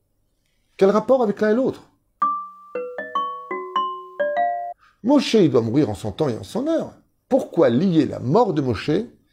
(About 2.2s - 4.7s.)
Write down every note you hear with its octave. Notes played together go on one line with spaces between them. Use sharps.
D6
B4
D#5
C#6
F#4
C6
D5
F5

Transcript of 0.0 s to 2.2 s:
Quel rapport avec l'un et l'autre?